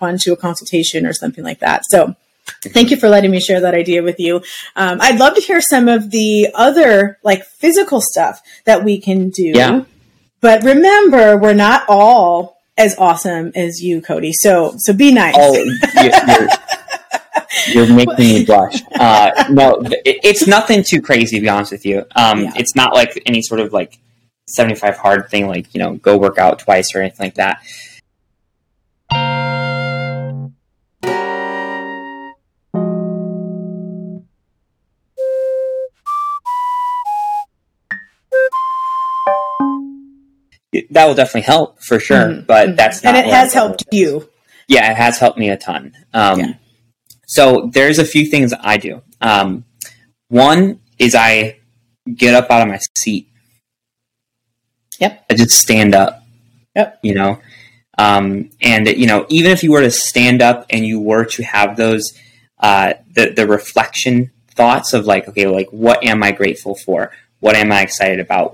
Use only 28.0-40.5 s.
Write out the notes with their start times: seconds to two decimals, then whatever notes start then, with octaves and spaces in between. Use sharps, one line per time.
29.11 C#3 A#3 C5 F5 A#5
31.03 G3 C#4 F#4 G4 A#4 A#5
32.74 F3 G#3 F#4 D#5
35.18 C5
36.07 D6
36.46 B5
37.05 G#5
37.91 A6 A#6
38.32 C5
38.53 C6
39.27 D5 G5
39.60 C#4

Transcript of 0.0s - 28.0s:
onto a consultation or something like that. So Thank you for letting me share that idea with you. Um, I'd love to hear some of the other like physical stuff that we can do. Yeah. But remember, we're not all as awesome as you, Cody. So so be nice. Oh, you're, you're, making me blush. Uh, no, it, it's nothing too crazy. To be honest with you, um, yeah. it's not like any sort of like seventy five hard thing, like you know, go work out twice or anything like that.